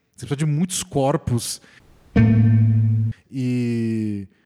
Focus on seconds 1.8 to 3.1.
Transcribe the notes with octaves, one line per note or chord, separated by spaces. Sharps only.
A2 A3 A#3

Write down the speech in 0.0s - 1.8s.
Você precisa de muitos corpos